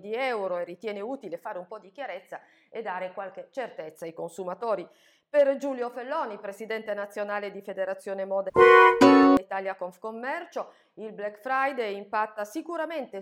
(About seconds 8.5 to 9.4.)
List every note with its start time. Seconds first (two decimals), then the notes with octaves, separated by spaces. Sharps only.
8.56 F#4 A#4 B4 C6
9.01 C#4 F#4 A4 B4 C#5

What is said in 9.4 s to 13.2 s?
Italia Confcommercio, il Black Friday impatta sicuramente